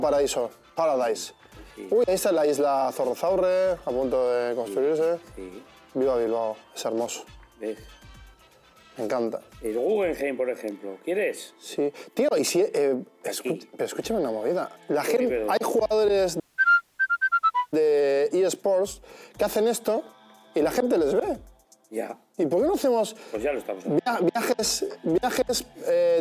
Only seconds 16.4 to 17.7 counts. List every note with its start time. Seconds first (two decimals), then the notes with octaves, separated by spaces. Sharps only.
16.59 G6
16.66 F6
17.00 G6
17.10 F6
17.22 G6
17.32 F6
17.43 E6
17.55 B5